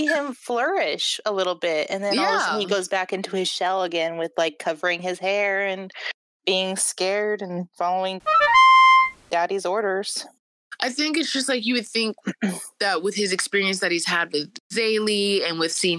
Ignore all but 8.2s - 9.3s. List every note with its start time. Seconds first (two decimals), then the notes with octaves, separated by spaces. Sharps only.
8.27 D#5
8.34 E6
8.41 D5
8.47 A#5
8.54 C6